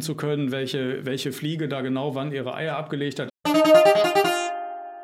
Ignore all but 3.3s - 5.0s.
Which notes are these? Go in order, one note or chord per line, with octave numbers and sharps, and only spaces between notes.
D4
D#4
D#4
F4
G4
G#3
F4
G4
F4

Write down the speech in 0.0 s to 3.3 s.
zu können, welche, welche Fliege da genau wann ihre Eier abgelegt hat.